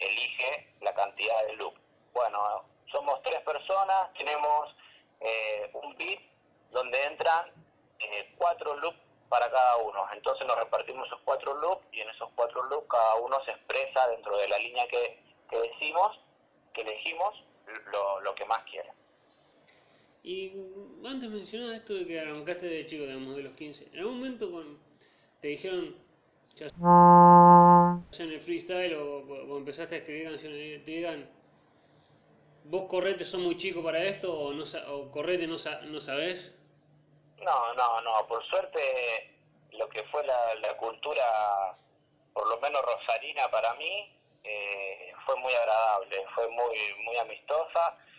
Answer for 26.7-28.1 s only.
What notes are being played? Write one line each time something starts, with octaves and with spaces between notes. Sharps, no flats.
F3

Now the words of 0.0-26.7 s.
elige la cantidad de loop. Bueno, somos tres personas, tenemos eh, un beat donde entran eh, cuatro loops para cada uno. Entonces nos repartimos esos cuatro loops y en esos cuatro loops cada uno se expresa dentro de la línea que, que decimos, que elegimos, lo, lo que más quiere. Y antes mencionabas esto de que arrancaste de chico, digamos, de los 15. ¿En algún momento con, te dijeron, ya